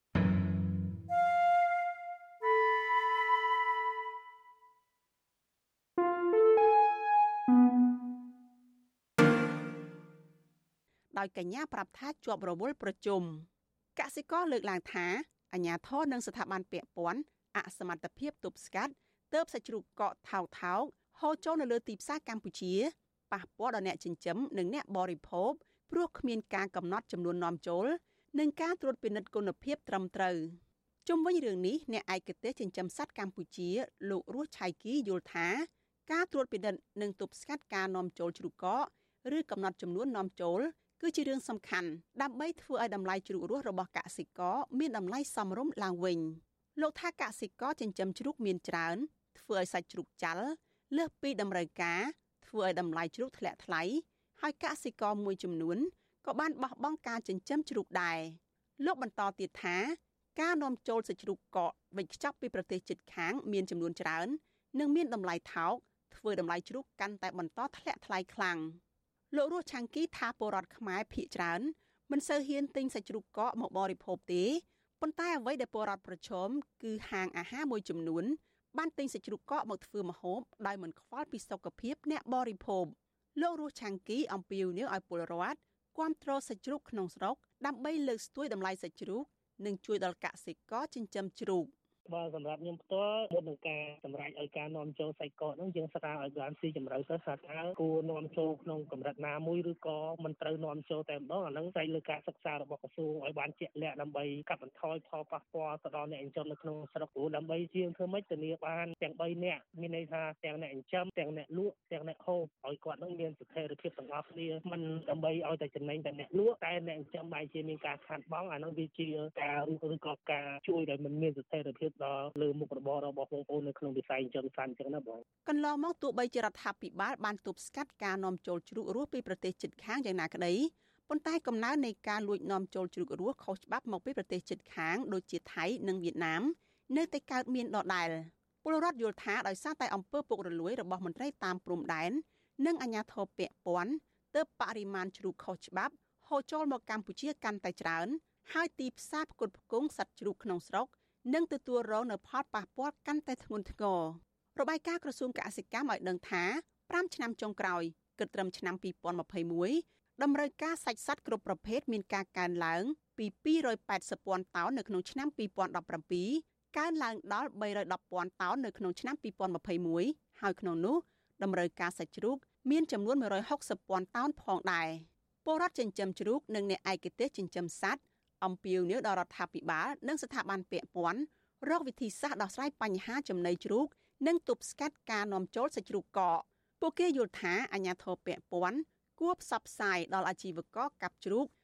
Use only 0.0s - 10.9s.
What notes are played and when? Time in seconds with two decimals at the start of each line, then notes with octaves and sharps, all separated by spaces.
0.15 F#2 A2 E3
1.08 F5
2.43 A4 B5
5.98 F4
6.33 A4
6.57 G#5
7.48 B3
9.18 D#3 F3 A#3 D4 A#4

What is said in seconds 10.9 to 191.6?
ដោយកញ្ញាប្រាប់ថាជាប់រវល់ប្រជុំកសិករលើកឡើងថាអាញាធរនិងស្ថាប័នពាក់ព័ន្ធអសមត្ថភាពទប់ស្កាត់ទៅបសាច់ជ្រូកកកថោកថោកហូរចូលនៅលើទីផ្សារកម្ពុជាប៉ះពាល់ដល់អ្នកចិញ្ចឹមនិងអ្នកបរិភោគព្រោះគ្មានការកំណត់ចំនួននាំចូលនិងការត្រួតពិនិត្យគុណភាពត្រឹមត្រូវជុំវិញរឿងនេះអ្នកឯកទេសចិញ្ចឹមសត្វកម្ពុជាលោករស់ឆៃគីយល់ថាការត្រួតពិនិត្យនិងទប់ស្កាត់ការនាំចូលជ្រូកកកឬកំណត់ចំនួននាំចូលគឺជារឿងសំខាន់ដើម្បីធ្វើឲ្យតម្លៃជ្រូករស់របស់កសិករមានតម្លៃសមរម្យឡើងវិញលោកថាកសិករចិញ្ចឹមជ្រូកមានច្រើនធ្វើឲ្យសាច់ជ្រូកចាល់លើសពីតម្រូវការធ្វើឲ្យតម្លៃជ្រូកធ្លាក់ថ្លៃហើយកសិករមួយចំនួនក៏បានបោះបង់ការចិញ្ចឹមជ្រូកដែរលោកបន្តទៀតថាការនាំចូលសាច់ជ្រូកកកវេចខ្ចប់ពីប្រទេសជិតខាង មានចំនួនច្រើននិងមានតម្លៃថោកធ្វើតម្លៃជ្រូកកាន់តែបន្តធ្លាក់ថ្លៃខ្លាំង។លោករស់ឆាំងគីថាពលរដ្ឋខ្មែរភៀកច្រើនមិនសូវហ៊ានទិញសាច់ជ្រូកកកមកបរិភោគទេប៉ុន្តែអ្វីដែលពលរដ្ឋប្រឈមគឺហាងអាហារមួយចំនួនបានទិញសាច់ជ្រូកកកមកធ្វើម្ហូបដោយមិនខ្វល់ពីសុខភាពអ្នកបរិភោគលោករស់ឆាំងគីអំពាវនាវឲ្យពលរដ្ឋគ្រប់គ្រងសាច់ជ្រូកក្នុងស្រុកដើម្បីលើកស្ទួយតម្លៃសាច់ជ្រូកនិងជួយដល់កសិករចិញ្ចឹមជ្រូក។ បើសម្រាប់ខ្ញុំផ្ទាល់មុននឹងការសម្រេចឲ្យការនាំចូលសាច់កកហ្នឹងយើងស្រាវឲ្យបានស៊ីជម្រៅទៅថាតើគួរនាំចូលក្នុងកម្រិតណាមួយឬក៏មិនត្រូវនាំចូលតែម្ដងអាហ្នឹងស្អែកលើការសិក្សារបស់ក្រសួងឲ្យបានជាក់លាក់ដើម្បីកាត់បន្ថយផលប៉ះពាល់ទៅដល់អ្នកចិញ្ចឹមនៅក្នុងស្រុកព្រោះដើម្បីជាងធ្វើម៉េចធានាបានទាំង3នាក់មានន័យថាទាំងអ្នកចិញ្ចឹមទាំងអ្នកលក់ទាំងអ្នកហូបឲ្យគាត់នឹងមានស្ថិរភាពទាំងអស់គ្នាមិនដើម្បីឲ្យតែចំណេញតែអ្នកលក់តែអ្នកចិញ្ចឹមបែរជាមានការខាត់បងអាហ្នឹងវាជា ការឬក៏ការជួយដែលមិនមានស្ថិរភាពដល់លើមុខរបររបស់បងប្អូននៅក្នុងវិស័យចិញ្ចឹមសត្វអញ្ចឹងណាបងកន្លងមកទោះបីជារដ្ឋាភិបាលបានទប់ស្កាត់ការនាំចូលជ្រូករស់ពីប្រទេសជិតខាងយ៉ាងណាក្តីប៉ុន្តែកំណើននៃការលួចនាំចូលជ្រូករស់ខុសច្បាប់មកពីប្រទេសជិតខាងដូចជាថៃនិងវៀតណាមនៅតែកើតមានដដែលពលរដ្ឋយល់ថាដោយសារតែអំពើពុករលួយរបស់មន្ត្រីតាមព្រំដែននិងអាជ្ញាធរពាក់ព័ន្ធទើបបរិមាណជ្រូកខុសច្បាប់ហូរចូលមកកម្ពុជាកាន់តែច្រើនហើយទីផ្សារផ្គត់ផ្គង់សត្វជ្រូកក្នុងស្រុកនឹងទទួលរងនូវផលប៉ះពាល់កាន់តែធ្ងន់ធ្ងររបាយការណ៍ក្រសួងកសិកម្មឲ្យដឹងថា 5ឆ្នាំចុងក្រោយ គិតត្រឹមឆ្នាំ 2021តម្រូវការសាច់សត្វគ្រប់ប្រភេទមានការកើនឡើង ពី 280ពាន់តោននៅក្នុងឆ្នាំ 2017កើនឡើងដល់ 310ពាន់តោននៅក្នុងឆ្នាំ 2021ហើយក្នុងនោះ តម្រូវការសាច់ជ្រូកមានចំនួន 160ពាន់តោនផងដែរ ពលរដ្ឋចិញ្ចឹមជ្រូកនិងអ្នកឯកទេសចិញ្ចឹមសត្វអំពាវនាវដល់រដ្ឋាភិបាលនិងស្ថាប័នពាក់ព័ន្ធរកវិធីសាស្ត្រដោះស្រាយបញ្ហាចំណីជ្រូកនិងទប់ស្កាត់ការនាំចូលសាច់ជ្រូកកកពួកគេយល់ថាអាញាធរពាក់ព័ន្ធគួរផ្សព្វផ្សាយដល់អាជីវករកាប់ជ្រូក